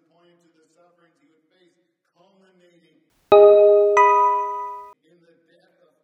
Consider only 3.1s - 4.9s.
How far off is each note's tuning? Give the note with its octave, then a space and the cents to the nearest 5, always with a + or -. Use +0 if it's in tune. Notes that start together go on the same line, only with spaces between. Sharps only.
G#4 -25 D#5 +0
B5 +0 D#6 +0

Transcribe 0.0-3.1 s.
pointing to the sufferings he would face, culminating